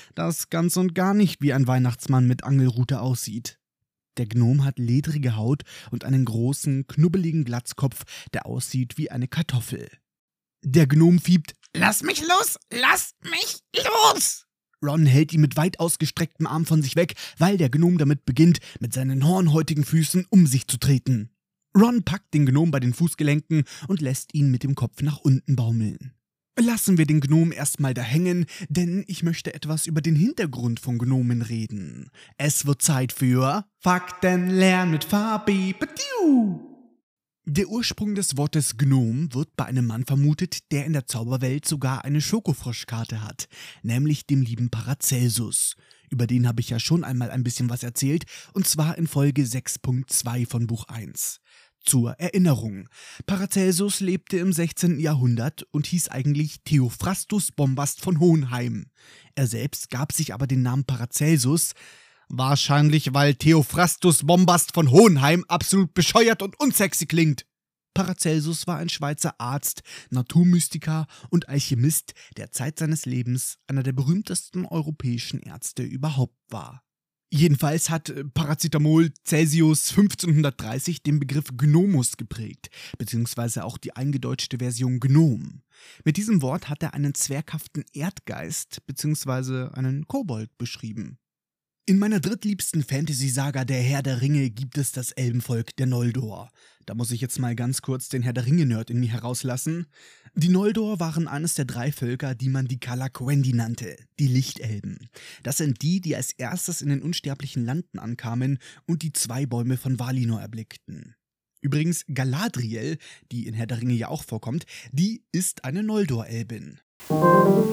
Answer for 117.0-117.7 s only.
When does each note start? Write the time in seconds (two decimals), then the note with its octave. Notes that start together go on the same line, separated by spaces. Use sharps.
117.10 D#3
117.22 F3 C5
117.33 G3
117.45 G3
117.57 A3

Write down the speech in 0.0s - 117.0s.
das ganz und gar nicht wie ein Weihnachtsmann mit Angelrute aussieht. Der Gnom hat ledrige Haut und einen großen, knubbeligen Glatzkopf, der aussieht wie eine Kartoffel. Der Gnom fiebt, Lass mich los! Lass mich los! Ron hält ihn mit weit ausgestrecktem Arm von sich weg, weil der Gnom damit beginnt, mit seinen hornhäutigen Füßen um sich zu treten. Ron packt den Gnom bei den Fußgelenken und lässt ihn mit dem Kopf nach unten baumeln. Lassen wir den Gnom erstmal da hängen, denn ich möchte etwas über den Hintergrund von Gnomen reden. Es wird Zeit für Fakten lernen mit Fabi. Der Ursprung des Wortes Gnom wird bei einem Mann vermutet, der in der Zauberwelt sogar eine Schokofroschkarte hat, nämlich dem lieben Paracelsus. Über den habe ich ja schon einmal ein bisschen was erzählt, und zwar in Folge 6.2 von Buch 1. Zur Erinnerung. Paracelsus lebte im 16. Jahrhundert und hieß eigentlich Theophrastus Bombast von Hohenheim. Er selbst gab sich aber den Namen Paracelsus, wahrscheinlich weil Theophrastus Bombast von Hohenheim absolut bescheuert und unsexy klingt. Paracelsus war ein Schweizer Arzt, Naturmystiker und Alchemist, der Zeit seines Lebens einer der berühmtesten europäischen Ärzte überhaupt war. Jedenfalls hat äh, Paracetamol Celsius 1530 den Begriff Gnomus geprägt, beziehungsweise auch die eingedeutschte Version Gnom. Mit diesem Wort hat er einen zwerghaften Erdgeist, beziehungsweise einen Kobold beschrieben. In meiner drittliebsten Fantasy-Saga Der Herr der Ringe gibt es das Elbenvolk der Noldor. Da muss ich jetzt mal ganz kurz den Herr der Ringe-Nerd in mir herauslassen. Die Noldor waren eines der drei Völker, die man die Kalaquendi nannte, die Lichtelben. Das sind die, die als erstes in den unsterblichen Landen ankamen und die zwei Bäume von Valinor erblickten. Übrigens, Galadriel, die in Herr der Ringe ja auch vorkommt, die ist eine Noldor-Elbin.